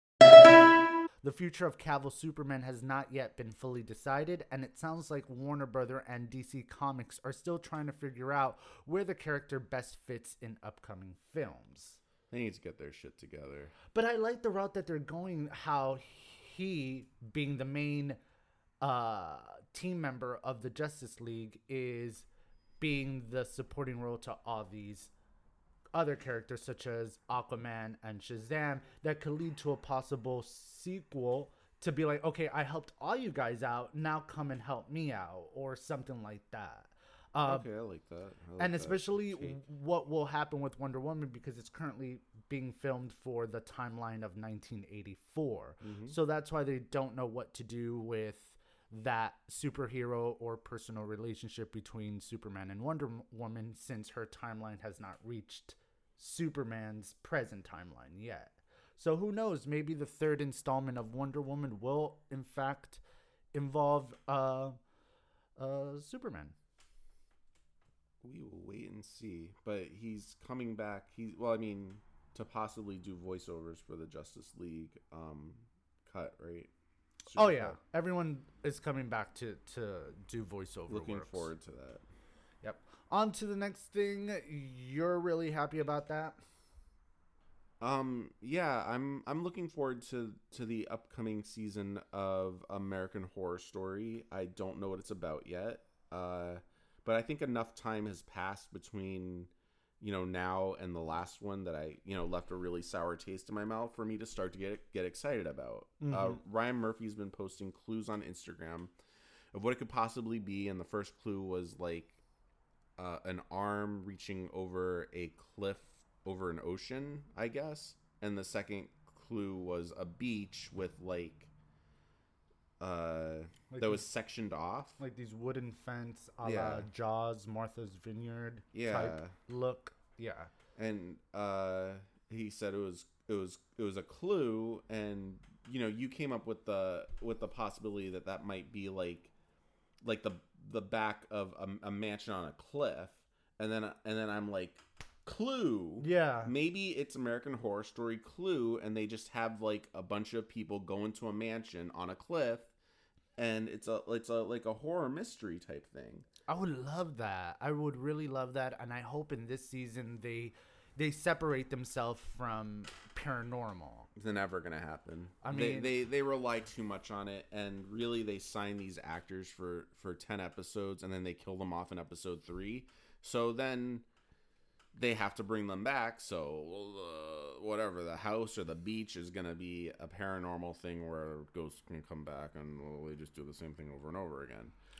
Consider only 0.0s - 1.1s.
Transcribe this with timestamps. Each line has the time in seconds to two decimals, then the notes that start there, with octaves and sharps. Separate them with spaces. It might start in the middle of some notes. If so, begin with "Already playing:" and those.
0.21 E5
0.33 E5
0.44 E4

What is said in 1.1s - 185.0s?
The future of Cavill Superman has not yet been fully decided, and it sounds like Warner Brother and DC Comics are still trying to figure out where the character best fits in upcoming films. They need to get their shit together. But I like the route that they're going. How he, being the main uh, team member of the Justice League, is being the supporting role to all these other characters, such as Aquaman and Shazam, that could lead to a possible sequel. To be like, okay, I helped all you guys out. Now come and help me out, or something like that. Uh, okay, I like that. I like and especially take. what will happen with Wonder Woman because it's currently being filmed for the timeline of 1984. So that's why they don't know what to do with that superhero or personal relationship between Superman and Wonder Woman since her timeline has not reached Superman's present timeline yet. So who knows? Maybe the third installment of Wonder Woman will, in fact, involve uh, uh, Superman. we will wait and see. But he's coming back. He's well, I mean, to possibly do voiceovers for the Justice League um, cut, right? Oh yeah, cut. everyone is coming back to to do voiceover. looking works. forward to that. Yep. On to the next thing. You're really happy about that. Um, yeah, I'm I'm looking forward to to the upcoming season of American Horror Story. I don't know what it's about yet, uh, but I think enough time has passed between you know now and the last one that I you know left a really sour taste in my mouth for me to start to get get excited about. Uh, Ryan Murphy's been posting clues on Instagram of what it could possibly be, and the first clue was like uh, an arm reaching over a cliff over an ocean, I guess. And the second clue was a beach with like uh Like that was sectioned off. Like these wooden fence, a la Jaws, Martha's Vineyard Yeah. type look. Yeah. and uh he said it was it was it was a clue and you know you came up with the with the possibility that that might be like like the the back of a, a mansion on a cliff and then and then i'm like clue Yeah. maybe it's american horror story clue and they just have like a bunch of people go into a mansion on a cliff and it's a it's a like a horror mystery type thing I would love that. I would really love that, and I hope in this season they they separate themselves from paranormal. It's never gonna happen. I they, mean- they they rely too much on it, and really they sign these actors for for ten episodes, and then they kill them off in episode three. So then they have to bring them back. So uh, whatever the house or the beach is gonna be a paranormal thing where ghosts can come back, and they just do the same thing over and over again.